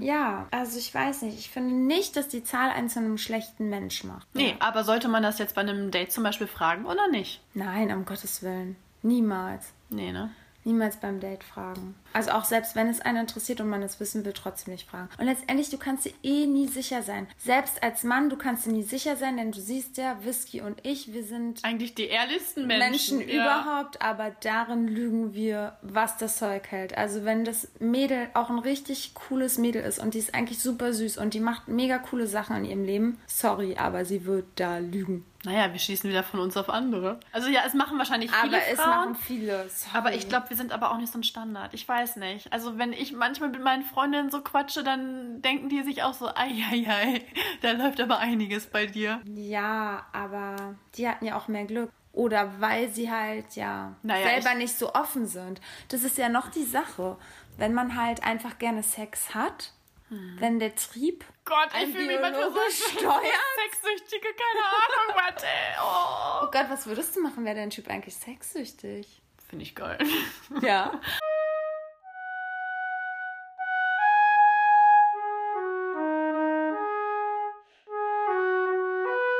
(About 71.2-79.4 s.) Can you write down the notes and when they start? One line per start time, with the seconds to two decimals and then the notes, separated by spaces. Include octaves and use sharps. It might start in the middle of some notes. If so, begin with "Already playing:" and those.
Already playing: D#5
72.04 F#5
73.60 F#5
73.98 G#5
74.37 G#5
75.16 G#4
75.55 F#4
75.94 D#4
76.33 D#4
76.72 G#4
77.90 G#4
78.28 F#4
78.67 F#4
79.05 B4